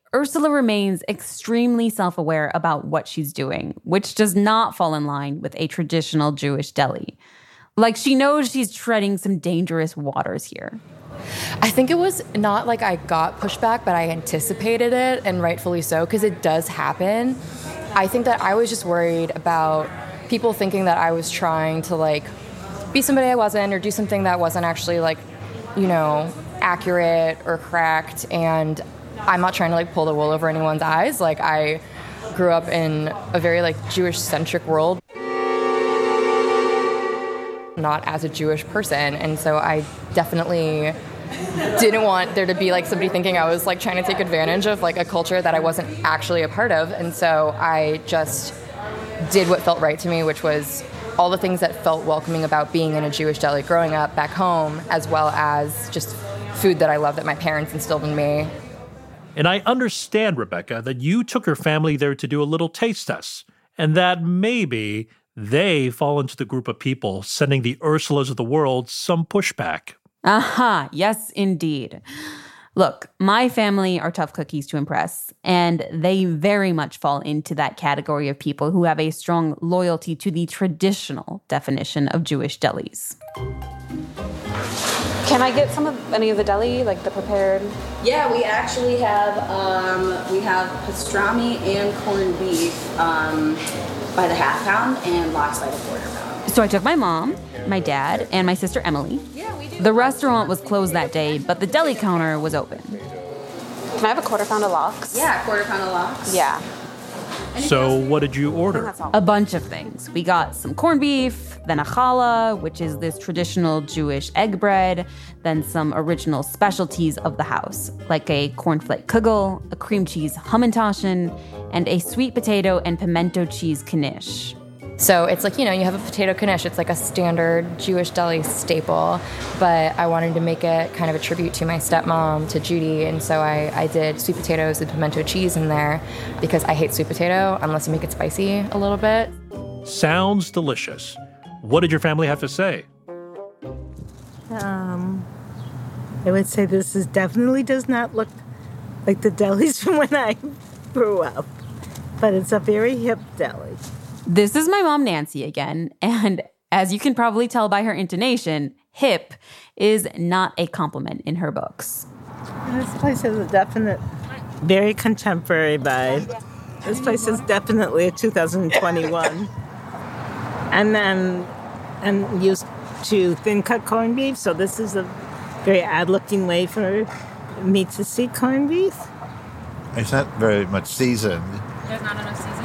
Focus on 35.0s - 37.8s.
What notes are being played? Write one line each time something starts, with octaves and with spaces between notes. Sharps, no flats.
C4 F#4 G4 A4 A#4 C#5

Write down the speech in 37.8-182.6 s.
not as a Jewish person, and so I definitely didn't want there to be like somebody thinking I was like trying to take advantage of like a culture that I wasn't actually a part of, and so I just did what felt right to me, which was all the things that felt welcoming about being in a Jewish deli growing up back home, as well as just food that I love that my parents instilled in me. And I understand, Rebecca, that you took your family there to do a little taste test and that maybe they fall into the group of people sending the Ursulas of the world some pushback. Aha, uh-huh. yes, indeed. Look, my family are tough cookies to impress, and they very much fall into that category of people who have a strong loyalty to the traditional definition of Jewish delis. Can I get some of any of the deli, like the prepared? Yeah, we actually have um, we have pastrami and corned beef um, by the half pound and lox by the quarter pound. So I took my mom, my dad, and my sister Emily. Yeah, we do. The restaurant was closed that day, but the deli counter was open. Can I have a quarter pound of lox? Yeah, quarter pound of lox. Yeah. So, what did you order? A bunch of things. We got some corned beef, then a challah, which is this traditional Jewish egg bread, then some original specialties of the house, like a cornflake kugel, a cream cheese hamantaschen, and a sweet potato and pimento cheese knish. So it's like, you know, you have a potato knish. It's like a standard Jewish deli staple. But I wanted to make it kind of a tribute to my stepmom, to Judy. And so I, I did sweet potatoes and pimento cheese in there because I hate sweet potato unless you make it spicy a little bit. Sounds delicious. What did your family have to say? Um, I would say this is definitely does not look like the delis from when I grew up, but it's a very hip deli. This is my mom, Nancy, again. And as you can probably tell by her intonation, hip is not a compliment in her books. This place has a definite, very contemporary vibe. This place is definitely a 2021. and then, and used to thin cut corned beef. So this is a very odd looking way for me to see corned beef. It's not very much seasoned. There's not enough seasoning.